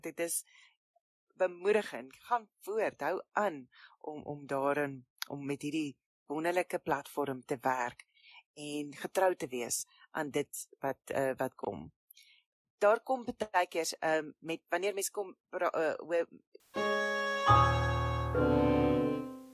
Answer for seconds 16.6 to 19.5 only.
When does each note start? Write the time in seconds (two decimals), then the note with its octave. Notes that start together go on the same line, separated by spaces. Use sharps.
16.76 G#3 C#5
17.46 D#1 G#5 C#6 D#6 E6 F#7
18.35 B2 D3 C4 B4